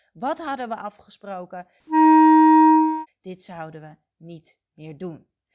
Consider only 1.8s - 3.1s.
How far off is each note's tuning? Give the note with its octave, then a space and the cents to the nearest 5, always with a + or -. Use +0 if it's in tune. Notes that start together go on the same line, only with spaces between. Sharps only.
D#4 +20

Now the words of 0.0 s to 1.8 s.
Wat hadden we afgesproken?